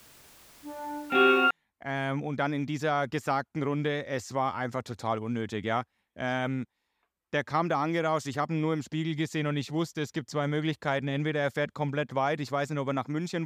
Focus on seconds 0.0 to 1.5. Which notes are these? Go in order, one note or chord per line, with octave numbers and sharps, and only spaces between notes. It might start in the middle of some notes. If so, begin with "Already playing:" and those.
D4
C4 F#4 G4 F#5 F6